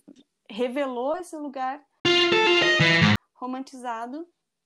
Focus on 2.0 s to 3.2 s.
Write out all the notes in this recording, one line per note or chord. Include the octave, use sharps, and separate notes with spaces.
F4
A4
F4
D#5
E3
G#2